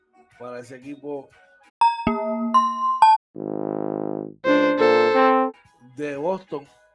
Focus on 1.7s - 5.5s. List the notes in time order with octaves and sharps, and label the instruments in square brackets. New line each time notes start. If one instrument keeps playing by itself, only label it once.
[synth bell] A#5
A#3
C6
A5
[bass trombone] G#1
[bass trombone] C#2 [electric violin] D4 C5
[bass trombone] A#2 [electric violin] A4 C5
[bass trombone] C4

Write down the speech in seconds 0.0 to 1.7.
para ese equipo